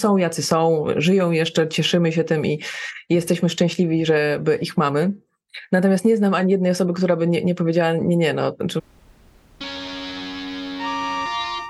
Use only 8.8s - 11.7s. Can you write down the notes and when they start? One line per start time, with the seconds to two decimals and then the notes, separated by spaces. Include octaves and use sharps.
9.61 C#4 A#4
10.81 A#5 D6
11.26 F4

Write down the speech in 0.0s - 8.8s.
są jacy są, żyją jeszcze, cieszymy się tym i jesteśmy szczęśliwi, żeby ich mamy. Natomiast nie znam ani jednej osoby, która by nie, nie powiedziała, nie, nie, no, czy